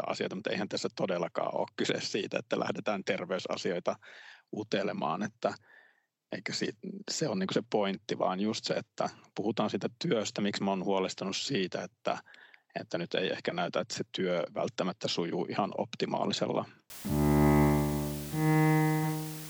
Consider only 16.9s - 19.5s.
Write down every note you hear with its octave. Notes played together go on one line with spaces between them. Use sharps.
D2
D#3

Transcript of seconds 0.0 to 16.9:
asioita, mutta eihän tässä todellakaan ole kyse siitä, että lähdetään terveysasioita utelemaan, että eikä se on niin se pointti, vaan just se, että puhutaan siitä työstä, miksi mä oon huolestunut siitä, että, että nyt ei ehkä näytä, että se työ välttämättä sujuu ihan optimaalisella